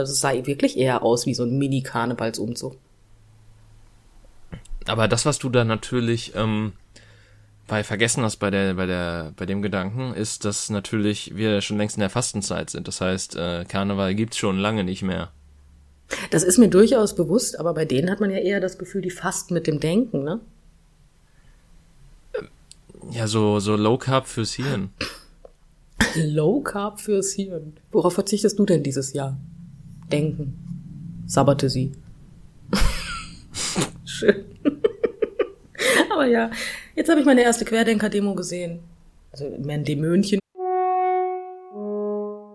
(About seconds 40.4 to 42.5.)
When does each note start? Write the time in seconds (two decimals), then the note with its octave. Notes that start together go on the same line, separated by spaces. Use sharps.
40.58 F#4
41.73 G#3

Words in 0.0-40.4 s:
Also es sah wirklich eher aus wie so ein Mini-Karnevalsumzug. Aber das, was du da natürlich ähm, weil vergessen hast bei der, bei der, bei dem Gedanken, ist, dass natürlich wir schon längst in der Fastenzeit sind. Das heißt, äh, Karneval gibt's schon lange nicht mehr. Das ist mir durchaus bewusst, aber bei denen hat man ja eher das Gefühl, die fasten mit dem Denken, ne? Ja, so, so Low Carb fürs Hirn. Low Carb fürs Hirn. Worauf verzichtest du denn dieses Jahr? Denken. Sabberte sie. Schön. aber ja, jetzt habe ich meine erste Querdenker-Demo gesehen. Also mehr ein Dämönchen.